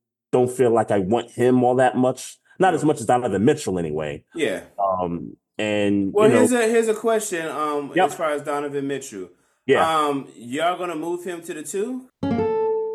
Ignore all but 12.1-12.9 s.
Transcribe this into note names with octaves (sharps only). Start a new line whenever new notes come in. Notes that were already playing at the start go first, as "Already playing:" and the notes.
C#4
A#3
A4